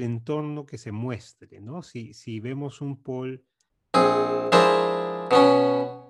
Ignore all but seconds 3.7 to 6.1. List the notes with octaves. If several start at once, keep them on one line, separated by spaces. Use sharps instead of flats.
A#1 C4 G#4
F3 G#3 D4 E4 A#4 C5
B2 B3 C#4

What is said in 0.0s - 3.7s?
entorno que se muestre, ¿no? Si, si vemos un Paul